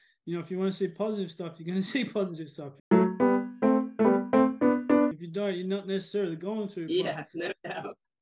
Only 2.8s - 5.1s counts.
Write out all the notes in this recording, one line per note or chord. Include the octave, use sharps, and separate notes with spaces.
F#3 A3
G3 B3
A3 C4
A3
G3 B3
A3 C4
B3 D4
B3 D4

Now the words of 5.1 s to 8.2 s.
If you don't, you're not necessarily going to. Yeah, no doubt.